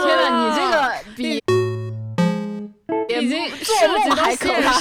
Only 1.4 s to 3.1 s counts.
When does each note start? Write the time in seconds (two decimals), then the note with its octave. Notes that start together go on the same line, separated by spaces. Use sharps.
1.48 A2 F#4
2.18 F3 G#3
2.89 E4 A4